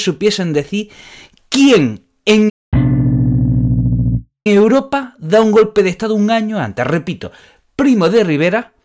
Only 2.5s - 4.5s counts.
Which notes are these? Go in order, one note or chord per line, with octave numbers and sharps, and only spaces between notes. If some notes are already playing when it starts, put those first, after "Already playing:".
A#1 C3 B3 D4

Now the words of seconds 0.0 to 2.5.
supiesen decir quién en